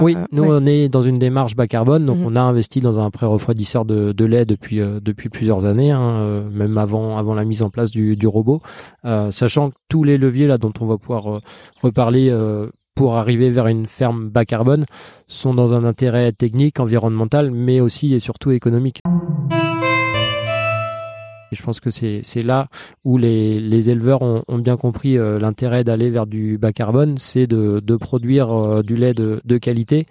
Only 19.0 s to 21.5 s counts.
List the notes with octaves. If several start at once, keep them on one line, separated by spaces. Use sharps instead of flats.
F3
E3
D3
C3
A#2 E4
C5
A2 D5
E5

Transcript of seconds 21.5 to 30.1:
Et je pense que c'est là où les, les éleveurs ont, ont bien compris euh, l'intérêt d'aller vers du bas carbone, c'est de, de produire euh, du lait de, de qualité.